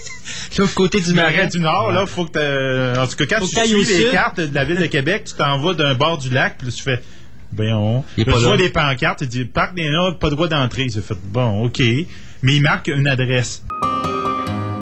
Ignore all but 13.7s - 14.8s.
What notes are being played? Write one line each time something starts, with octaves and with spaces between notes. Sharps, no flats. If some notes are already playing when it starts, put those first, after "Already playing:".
Already playing: D#6
C4 D6
G3 D#6
C4 D6
G#2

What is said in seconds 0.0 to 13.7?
L'autre côté du Marais marais. du Nord, là, faut que En tout cas, quand Faut tu suis les sud. cartes de la ville de Québec, tu t'en vas d'un bord du lac, puis tu fais. Ben, on. Il Là, là. vois des pancartes, tu dis, parc des Nord, pas de droit d'entrée. J'ai fait, bon, OK. Mais il marque une adresse.